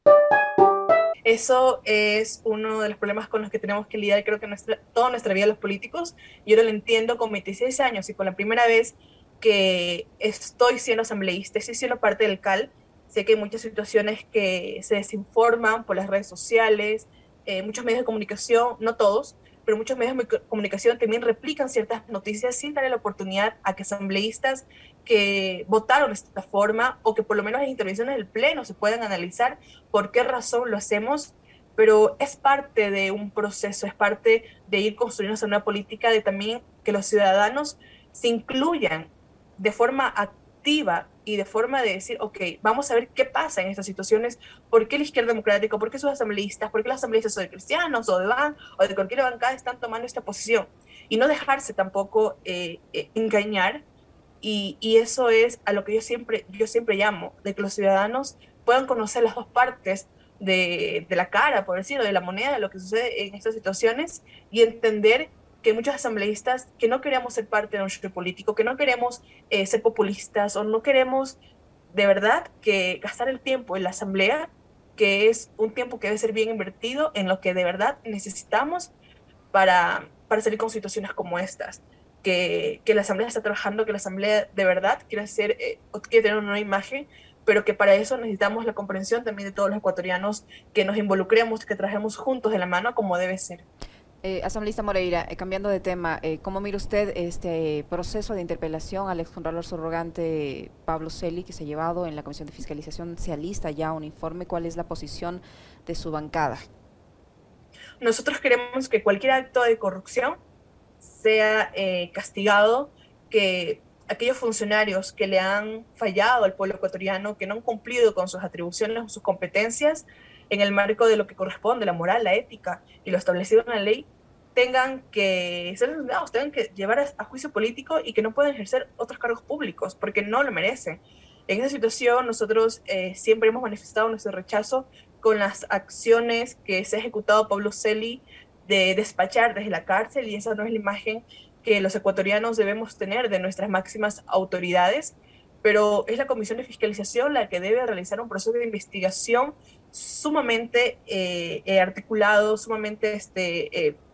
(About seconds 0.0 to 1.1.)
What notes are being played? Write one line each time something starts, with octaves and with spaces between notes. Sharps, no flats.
D5
G#5
G4
E5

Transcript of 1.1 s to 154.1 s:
Eso es uno de los problemas con los que tenemos que lidiar, creo que nuestra, toda nuestra vida los políticos. Yo lo entiendo con 26 años y por la primera vez que estoy siendo asambleísta, estoy siendo parte del CAL. Sé que hay muchas situaciones que se desinforman por las redes sociales, eh, muchos medios de comunicación, no todos, pero muchos medios de comunicación también replican ciertas noticias sin darle la oportunidad a que asambleístas que votaron de esta forma o que por lo menos las intervenciones del Pleno se puedan analizar por qué razón lo hacemos, pero es parte de un proceso, es parte de ir construyendo una política de también que los ciudadanos se incluyan de forma activa y de forma de decir, ok, vamos a ver qué pasa en estas situaciones, por qué la izquierda democrática, por qué sus asambleístas, por qué los asambleístas o de cristianos o de ban o de cualquier bancada están tomando esta posición y no dejarse tampoco eh, eh, engañar y, y, eso es a lo que yo siempre, yo siempre llamo, de que los ciudadanos puedan conocer las dos partes de, de la cara, por decirlo, de la moneda, de lo que sucede en estas situaciones y entender que muchos asambleístas que no queremos ser parte de un show político, que no queremos eh, ser populistas o no queremos de verdad que gastar el tiempo en la asamblea, que es un tiempo que debe ser bien invertido en lo que de verdad necesitamos para, para salir con situaciones como estas. Que, que, la asamblea está trabajando, que la asamblea de verdad quiere ser eh, quiere tener una nueva imagen, pero que para eso necesitamos la comprensión también de todos los ecuatorianos, que nos involucremos, que trabajemos juntos de la mano como debe ser. Eh, asambleísta Moreira, eh, cambiando de tema, eh, ¿cómo mira usted este proceso de interpelación al excontralor subrogante Pablo Celi que se ha llevado en la Comisión de Fiscalización? ¿Se alista ya un informe? ¿Cuál es la posición de su bancada? Nosotros queremos que cualquier acto de corrupción sea eh, castigado, que aquellos funcionarios que le han fallado al pueblo ecuatoriano, que no han cumplido con sus atribuciones o sus competencias, en el marco de lo que corresponde, la moral, la ética y lo establecido en la ley, tengan que ser juzgados, tengan que llevar a, juicio político y que no puedan ejercer otros cargos públicos porque no lo merecen. En esa situación nosotros eh, siempre hemos manifestado nuestro rechazo con las acciones que se ha ejecutado Pablo Celi de despachar desde la cárcel y esa no es la imagen que los ecuatorianos debemos tener de nuestras máximas autoridades, pero es la Comisión de Fiscalización la que debe realizar un proceso de investigación sumamente eh, articulado, sumamente este, eh,